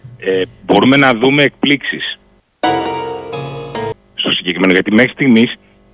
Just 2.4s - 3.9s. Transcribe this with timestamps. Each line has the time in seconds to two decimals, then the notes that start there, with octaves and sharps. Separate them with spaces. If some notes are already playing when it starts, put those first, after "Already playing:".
2.63 C2 F2 E4 A#4 F#5 A#5
2.86 A#4
3.33 A#1 C#3 G#5
3.75 A2 A#3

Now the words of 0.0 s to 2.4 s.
Ε, μπορούμε να δούμε εκπλήξεις